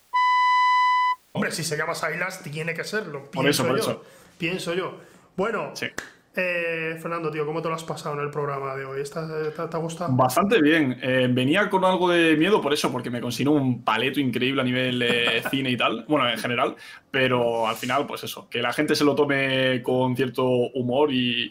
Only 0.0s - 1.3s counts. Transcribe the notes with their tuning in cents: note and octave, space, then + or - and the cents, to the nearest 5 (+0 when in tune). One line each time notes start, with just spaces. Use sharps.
B5 +20